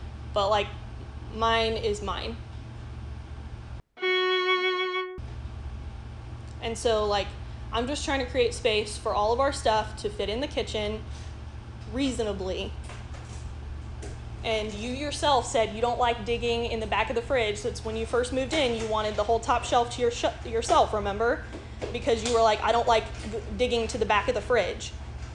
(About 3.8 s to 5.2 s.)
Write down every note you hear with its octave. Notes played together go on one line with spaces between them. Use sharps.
F#4 C#6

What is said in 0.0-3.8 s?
but like mine is mine.